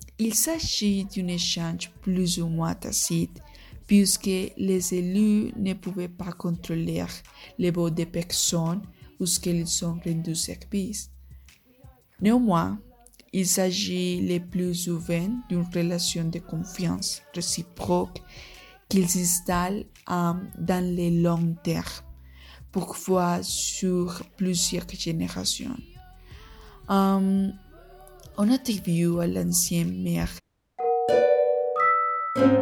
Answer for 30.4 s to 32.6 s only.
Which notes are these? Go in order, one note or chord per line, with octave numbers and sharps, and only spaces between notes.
A#4 F#5
B4 D5
D#6 E6 B6
G#2 C4 C#4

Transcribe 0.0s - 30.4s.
il s'agit d'un échange plus ou moins tacite, puisque les élus ne pouvaient pas contrôler les votes des personnes qu'ils ont rendu service. Néanmoins, il s'agit le plus souvent d'une relation de confiance réciproque qu'ils s'installent dans les longs termes, parfois sur plusieurs générations. On attribue à l'ancien maire